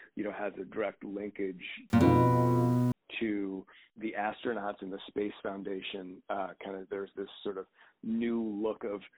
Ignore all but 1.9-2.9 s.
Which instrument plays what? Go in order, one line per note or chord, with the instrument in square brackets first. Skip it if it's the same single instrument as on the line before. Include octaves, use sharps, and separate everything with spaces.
[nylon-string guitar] A#2
[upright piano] F2 F3 B3 D#4 [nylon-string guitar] B2